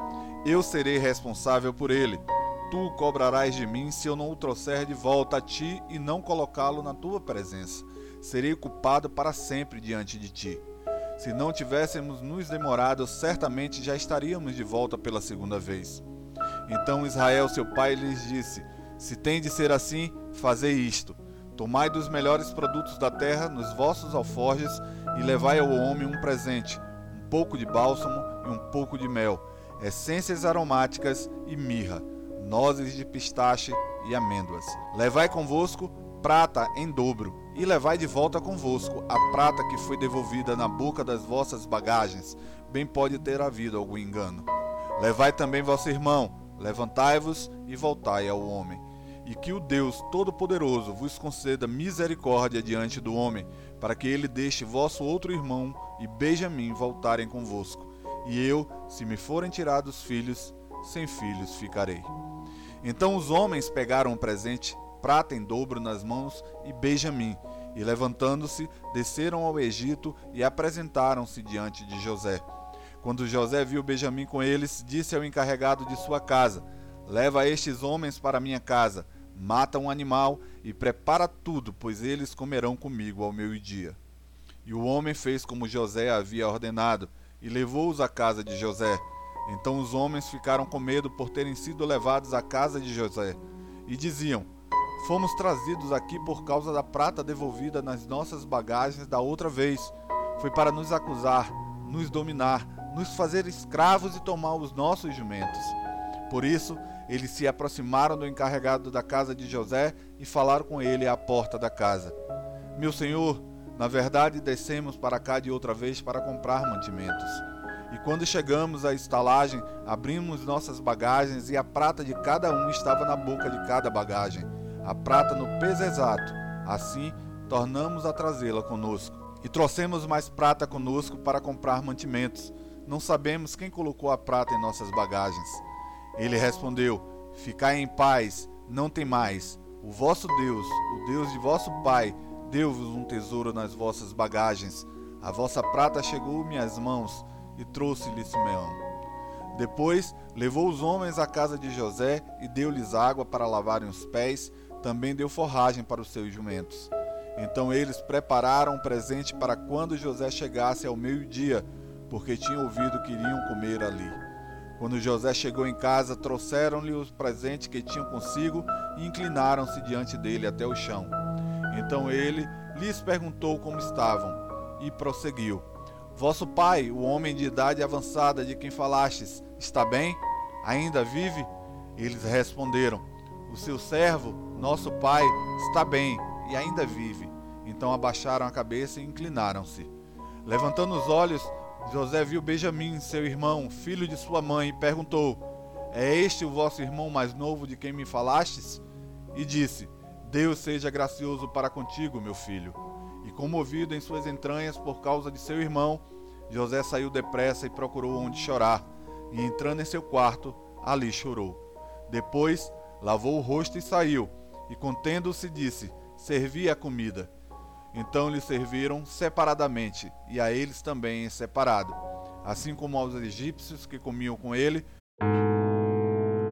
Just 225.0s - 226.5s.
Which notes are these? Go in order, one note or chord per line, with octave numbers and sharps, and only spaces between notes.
G#2 B2 A3 E4 A4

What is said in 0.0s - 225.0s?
Eu serei responsável por ele. Tu cobrarás de mim se eu não o trouxer de volta a ti e não colocá-lo na tua presença. Serei culpado para sempre diante de ti. Se não tivéssemos nos demorado, certamente já estaríamos de volta pela segunda vez. Então Israel, seu pai, lhes disse: Se tem de ser assim, fazei isto Tomai dos melhores produtos da terra nos vossos alforjes e levai ao homem um presente, um pouco de bálsamo e um pouco de mel, essências aromáticas e mirra, nozes de pistache e amêndoas. Levai convosco prata em dobro, e levai de volta convosco a prata que foi devolvida na boca das vossas bagagens, bem pode ter havido algum engano. Levai também vosso irmão, levantai-vos e voltai ao homem e que o Deus Todo-Poderoso vos conceda misericórdia diante do homem, para que ele deixe vosso outro irmão e Benjamim voltarem convosco. E eu, se me forem tirados filhos, sem filhos ficarei. Então os homens pegaram o presente, prata em dobro nas mãos e Benjamim, e levantando-se, desceram ao Egito e apresentaram-se diante de José. Quando José viu Benjamim com eles, disse ao encarregado de sua casa: Leva estes homens para minha casa mata um animal e prepara tudo, pois eles comerão comigo ao meio-dia. E o homem fez como José havia ordenado, e levou-os à casa de José. Então os homens ficaram com medo por terem sido levados à casa de José, e diziam: Fomos trazidos aqui por causa da prata devolvida nas nossas bagagens da outra vez. Foi para nos acusar, nos dominar, nos fazer escravos e tomar os nossos jumentos. Por isso, eles se aproximaram do encarregado da casa de José e falaram com ele à porta da casa. Meu senhor, na verdade descemos para cá de outra vez para comprar mantimentos. E quando chegamos à estalagem, abrimos nossas bagagens e a prata de cada um estava na boca de cada bagagem, a prata no peso exato. Assim, tornamos a trazê-la conosco. E trouxemos mais prata conosco para comprar mantimentos. Não sabemos quem colocou a prata em nossas bagagens. Ele respondeu: Ficai em paz, não tem mais. O vosso Deus, o Deus de vosso Pai, deu-vos um tesouro nas vossas bagagens. A vossa prata chegou-me às mãos e trouxe-lhe Simeão. Depois levou os homens à casa de José e deu-lhes água para lavarem os pés, também deu forragem para os seus jumentos. Então eles prepararam um presente para quando José chegasse ao meio-dia, porque tinham ouvido que iriam comer ali. Quando José chegou em casa, trouxeram-lhe os presentes que tinham consigo e inclinaram-se diante dele até o chão. Então ele lhes perguntou como estavam e prosseguiu: Vosso pai, o homem de idade avançada de quem falastes, está bem? Ainda vive? Eles responderam: O seu servo, nosso pai, está bem e ainda vive. Então abaixaram a cabeça e inclinaram-se. Levantando os olhos, José viu Benjamim, seu irmão, filho de sua mãe, e perguntou: É este o vosso irmão mais novo de quem me falastes? E disse: Deus seja gracioso para contigo, meu filho. E comovido em suas entranhas por causa de seu irmão, José saiu depressa e procurou onde chorar. E entrando em seu quarto, ali chorou. Depois lavou o rosto e saiu. E contendo-se, disse: Servi a comida. Então lhe serviram separadamente, e a eles também em separado, assim como aos egípcios que comiam com ele,